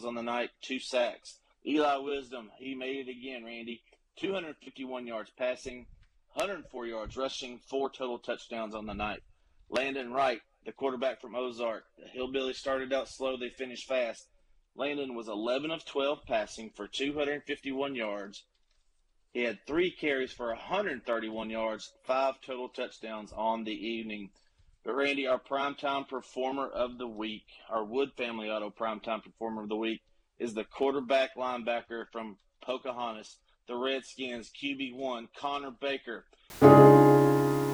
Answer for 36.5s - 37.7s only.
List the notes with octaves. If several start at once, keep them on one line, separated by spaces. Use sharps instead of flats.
C#3 G#3 D4 D#4 F4 G#4